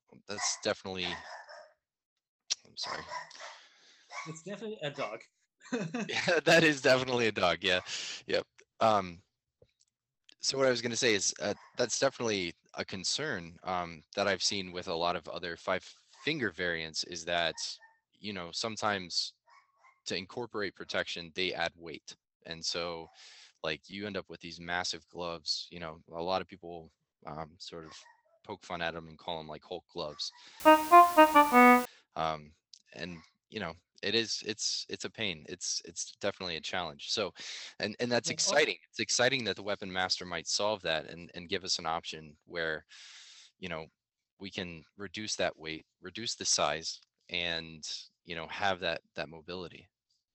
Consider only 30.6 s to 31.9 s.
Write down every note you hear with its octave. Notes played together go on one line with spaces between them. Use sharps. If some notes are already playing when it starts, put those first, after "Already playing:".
D#4
F4
D#4
D4
B3